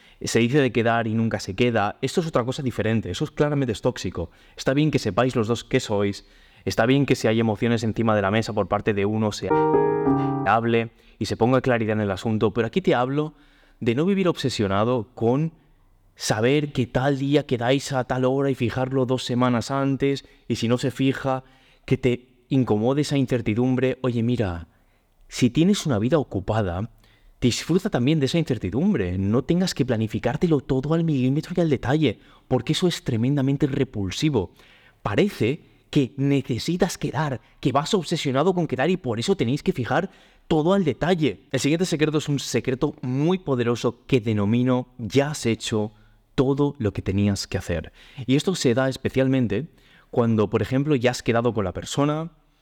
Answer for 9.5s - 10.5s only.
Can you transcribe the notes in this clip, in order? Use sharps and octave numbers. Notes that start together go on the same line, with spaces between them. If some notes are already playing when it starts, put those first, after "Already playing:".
Already playing: D#3 G4 A#4
D#4 G#4
C#3 G4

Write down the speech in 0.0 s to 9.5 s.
se dice de quedar y nunca se queda, esto es otra cosa diferente, eso es claramente es tóxico. Está bien que sepáis los dos qué sois, Está bien que si hay emociones encima de la mesa por parte de uno se